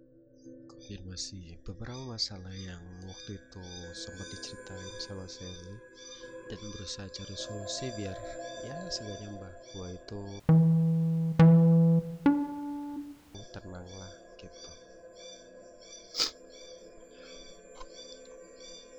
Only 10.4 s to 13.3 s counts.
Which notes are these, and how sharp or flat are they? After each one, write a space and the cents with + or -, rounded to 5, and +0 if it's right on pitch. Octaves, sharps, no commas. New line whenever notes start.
E3 -15
E3 +10
D4 -25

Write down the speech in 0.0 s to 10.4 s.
konfirmasi. Beberapa masalah yang waktu itu sempat diceritain sama Sally dan berusaha cari solusi biar ya sebenarnya mbak gue itu